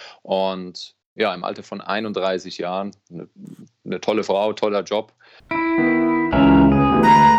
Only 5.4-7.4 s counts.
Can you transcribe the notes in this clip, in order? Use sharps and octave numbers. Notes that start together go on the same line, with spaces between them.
E4 D7
D#3 B3
C#2 E3 C#4 A#4 E5
C#3 G#4 B4
D2 E3 B3 G4
G#3 A3 B4 A#5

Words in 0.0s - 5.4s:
und ja, im Alter von 31 Jahren, eine, eine tolle Frau, toller Job,